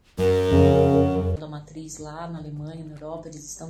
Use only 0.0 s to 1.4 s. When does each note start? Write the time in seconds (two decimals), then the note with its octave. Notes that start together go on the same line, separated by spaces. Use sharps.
0.18 F#2 A#4
0.52 F2 C#3